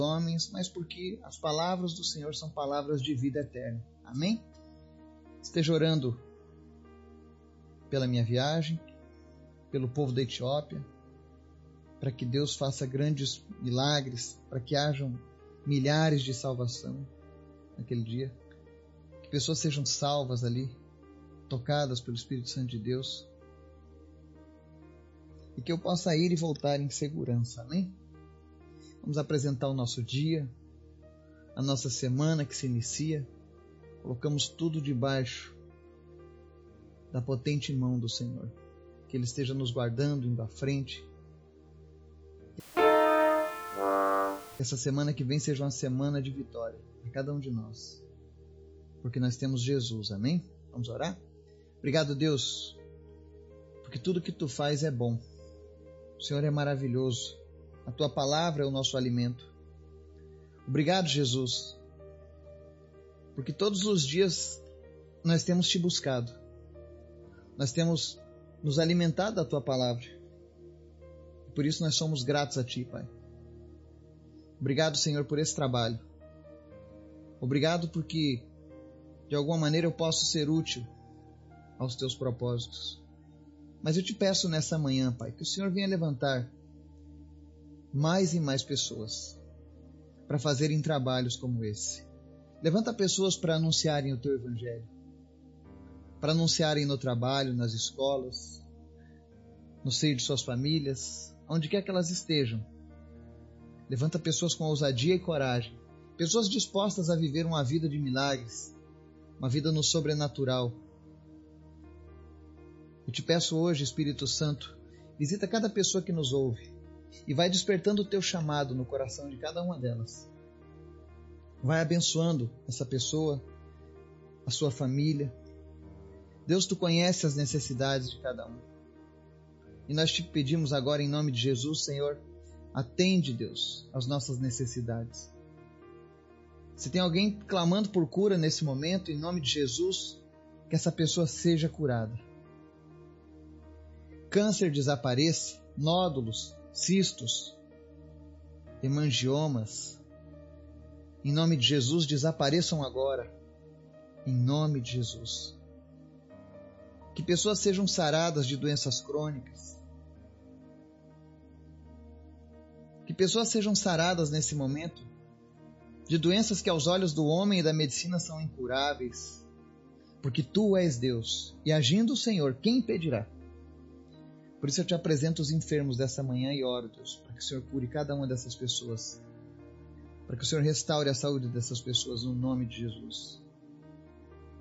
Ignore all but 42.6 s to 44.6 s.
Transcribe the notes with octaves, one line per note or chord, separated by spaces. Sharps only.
D#4 F4 A4
G2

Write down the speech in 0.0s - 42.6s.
homens, mas porque as palavras do Senhor são palavras de vida eterna. Amém? Esteja orando pela minha viagem, pelo povo da Etiópia, para que Deus faça grandes milagres, para que hajam milhares de salvação naquele dia, que pessoas sejam salvas ali, tocadas pelo Espírito Santo de Deus e que eu possa ir e voltar em segurança. Amém? Vamos apresentar o nosso dia, a nossa semana que se inicia. Colocamos tudo debaixo da potente mão do Senhor. Que Ele esteja nos guardando, indo à frente. Que